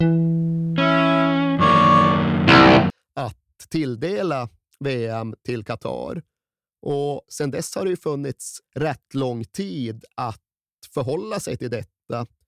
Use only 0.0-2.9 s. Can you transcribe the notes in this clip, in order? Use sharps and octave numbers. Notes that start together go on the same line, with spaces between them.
E3
C#4 E4
F#2 D#3 A#3 C#5 D5
C2 F#5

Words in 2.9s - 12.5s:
att tilldela VM till Qatar. Och sedan dess har det ju funnits rätt lång tid att förhålla sig till detta